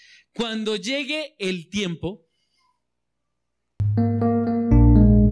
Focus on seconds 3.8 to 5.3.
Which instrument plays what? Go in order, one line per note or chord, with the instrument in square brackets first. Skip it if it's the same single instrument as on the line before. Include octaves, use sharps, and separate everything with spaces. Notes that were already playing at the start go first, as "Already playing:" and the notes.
Already playing: [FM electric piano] G#2
[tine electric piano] A#3
A#3
A#3
[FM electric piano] A#1 A#2 [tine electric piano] D4
[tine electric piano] G#3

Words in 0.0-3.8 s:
cuando llegue el tiempo,